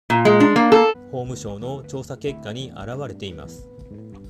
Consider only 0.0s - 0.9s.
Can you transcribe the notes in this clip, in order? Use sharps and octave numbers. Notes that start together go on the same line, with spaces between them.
A#2
G#3
D4
A#3
A4